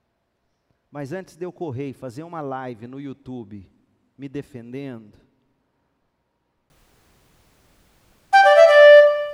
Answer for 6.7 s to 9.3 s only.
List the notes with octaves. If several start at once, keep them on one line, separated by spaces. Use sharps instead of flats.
G5
D5
E5
D5